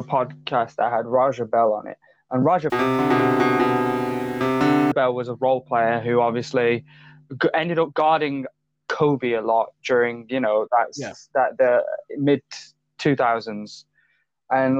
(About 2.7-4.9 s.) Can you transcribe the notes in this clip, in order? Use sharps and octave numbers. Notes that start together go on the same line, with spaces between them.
B2
C3
D3
B2
C3
B2
B2
C3
D3